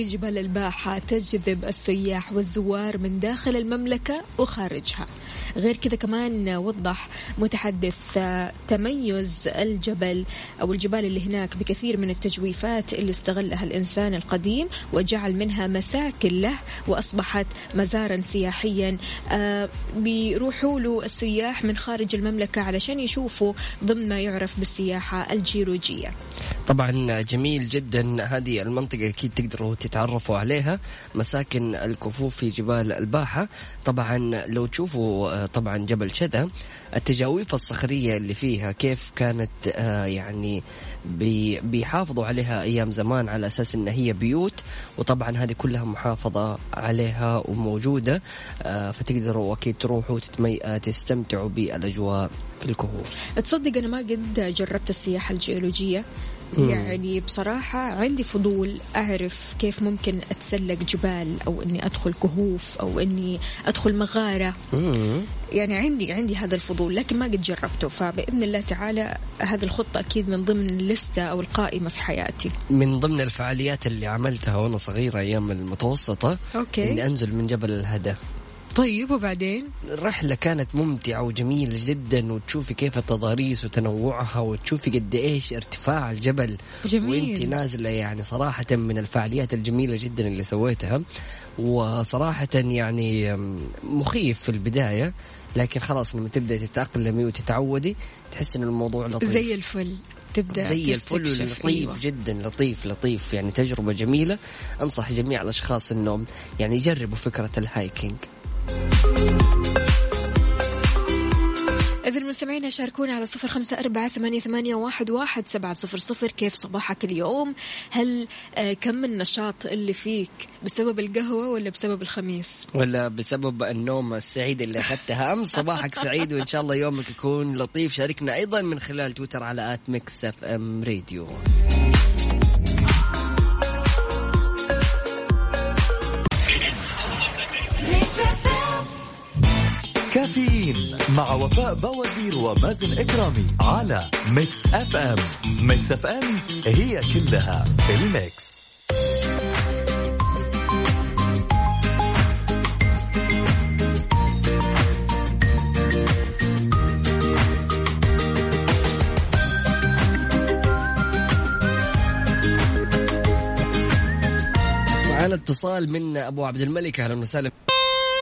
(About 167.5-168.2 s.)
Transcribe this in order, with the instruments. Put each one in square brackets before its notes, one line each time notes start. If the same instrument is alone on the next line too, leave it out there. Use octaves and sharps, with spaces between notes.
[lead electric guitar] C5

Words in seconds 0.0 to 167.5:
جبال الباحة تجذب السياح والزوار من داخل المملكة وخارجها. غير كذا كمان وضح متحدث تميز الجبل أو الجبال اللي هناك بكثير من التجويفات اللي استغلها الإنسان القديم وجعل منها مساكن له وأصبحت مزارا سياحيا. آه، بيروحوا له السياح من خارج المملكة علشان يشوفوا ضمن ما يعرف بالسياحة الجيولوجية. طبعا جميل جدا. هذه المنطقة أكيد تقدروا تتعرفوا عليها. مساكن الكفوف في جبال الباحة. طبعا لو تشوفوا آه، طبعا جبل شذا التجاويف الصخرية اللي فيها كيف كانت يعني بي- بيحافظوا عليها أيام زمان على أساس أن هي بيوت وطبعا هذه كلها محافظة عليها وموجودة آه، فتقدروا أكيد تروحوا. آه، تستمتعوا بالأجواء في الكهوف تصدق أنا ما قد جربت السياحة الجيولوجية يعني بصراحة عندي فضول أعرف كيف ممكن أتسلق جبال أو إني أدخل كهوف أو إني أدخل مغارة. يعني عندي عندي هذا الفضول لكن ما قد جربته. فبإذن الله تعالى هذه الخطة أكيد من ضمن اللستة أو القائمة في حياتي. من ضمن الفعاليات اللي عملتها وأنا صغيره أيام المتوسطة أوكي. إني أنزل من جبل الهدى. طيب وبعدين؟ الرحلة كانت ممتعة وجميلة جدا وتشوفي كيف التضاريس وتنوعها وتشوفي قد إيش ارتفاع الجبل. جميل. وانت نازلة يعني صراحة من الفعاليات الجميلة جدا اللي سويتها وصراحة يعني مخيف في البداية لكن خلاص لما تبدأ تتأقلمي وتتعودي تحس إن الموضوع لطيف. زي الفل. تبدأ زي الفل. لطيف أيوة. جدا لطيف لطيف. يعني تجربة جميلة. أنصح جميع الأشخاص أنهم يعني يجربوا فكرة الهايكينج. إذا المستمعين شاركونا على صفر خمسة أربعة ثمانية, ثمانية واحد, واحد سبعة صفر صفر. كيف صباحك اليوم؟ هل آه كم النشاط اللي فيك؟ بسبب القهوة ولا بسبب الخميس؟ ولا بسبب النوم السعيد اللي أخذتها أمس صباحك سعيد وإن شاء الله يومك يكون لطيف. شاركنا أيضا من خلال تويتر على at Mix FM Radio. كافيين مع وفاء بوازير ومازن إكرامي على Mix FM. Mix FM هي كلها ال Mix. معنا اتصال من أبو عبد الملك أهلا وسهلا